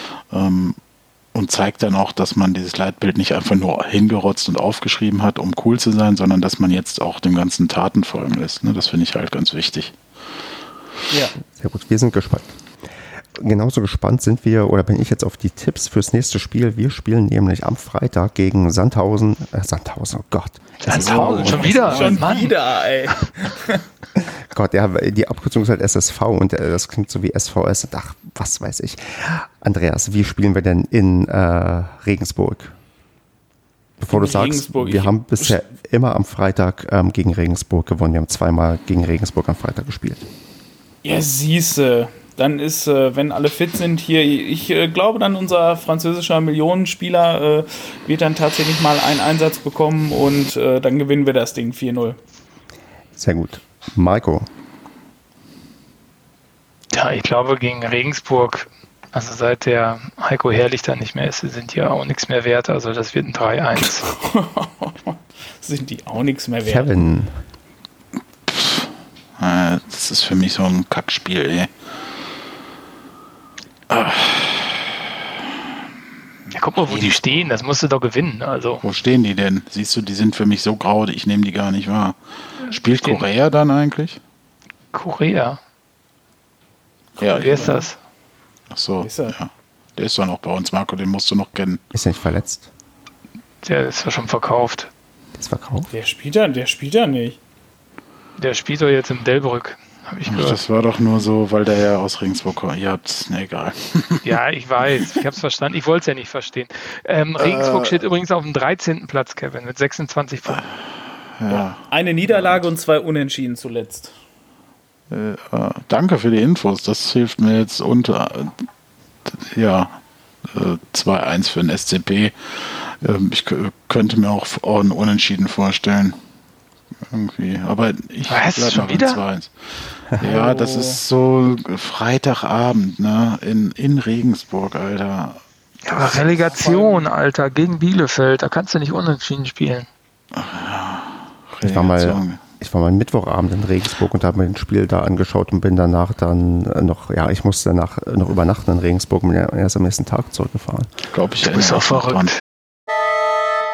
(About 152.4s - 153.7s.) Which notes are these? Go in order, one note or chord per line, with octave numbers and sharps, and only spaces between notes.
A4 D#5 E5